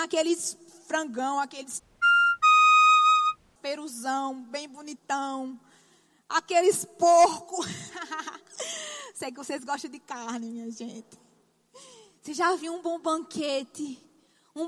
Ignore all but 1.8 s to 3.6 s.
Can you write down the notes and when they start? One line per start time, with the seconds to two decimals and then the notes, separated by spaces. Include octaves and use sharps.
2.02 F6
2.42 D#6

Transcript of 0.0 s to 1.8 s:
aqueles frangão, aqueles